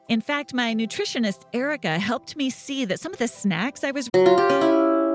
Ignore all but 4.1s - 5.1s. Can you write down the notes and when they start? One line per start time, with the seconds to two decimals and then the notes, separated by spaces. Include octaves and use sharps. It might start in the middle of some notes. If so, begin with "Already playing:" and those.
4.14 F#3
4.26 F4
4.38 G4
4.49 C#4
4.61 E4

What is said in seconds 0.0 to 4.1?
In fact, my nutritionist, Erica, helped me see that some of the snacks I was